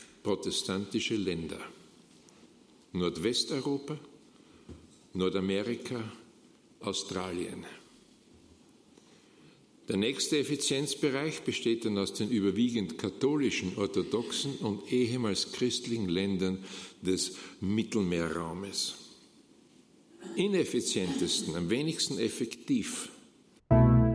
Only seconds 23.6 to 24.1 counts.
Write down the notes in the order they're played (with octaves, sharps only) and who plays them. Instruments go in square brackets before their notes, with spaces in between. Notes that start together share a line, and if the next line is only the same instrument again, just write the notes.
[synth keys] C2 B2 A3 E4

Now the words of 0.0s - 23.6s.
protestantische Länder. Nordwesteuropa, Nordamerika, Australien. Der nächste Effizienzbereich besteht dann aus den überwiegend katholischen, orthodoxen und ehemals christlichen Ländern des Mittelmeerraumes. Ineffizientesten, am wenigsten effektiv